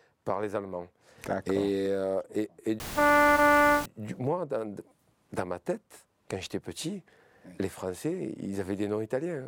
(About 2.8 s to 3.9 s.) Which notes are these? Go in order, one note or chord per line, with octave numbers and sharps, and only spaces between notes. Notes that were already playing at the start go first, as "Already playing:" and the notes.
D4
D4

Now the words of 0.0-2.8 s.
par les Allemands. Et, euh, et,